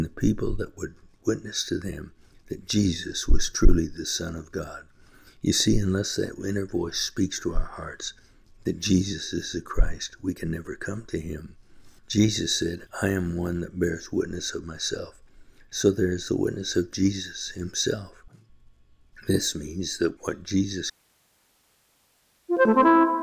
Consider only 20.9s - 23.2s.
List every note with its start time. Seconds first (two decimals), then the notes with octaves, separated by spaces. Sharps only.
22.49 F4
22.58 C5
22.66 A3
22.75 C4
22.84 E4